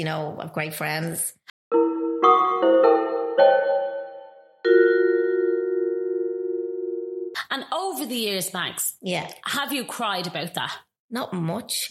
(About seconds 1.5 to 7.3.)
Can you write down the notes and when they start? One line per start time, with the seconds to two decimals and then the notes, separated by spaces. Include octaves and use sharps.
1.72 E4 A#4
2.22 F#4 A#4 F5 F#5 C#6 D#6
2.62 E4 G4 C5 E5
2.83 A4 A#4 E5 G5 A5
3.38 C5 C#5 D#5 G5 A5
4.65 F4 F#4 A#4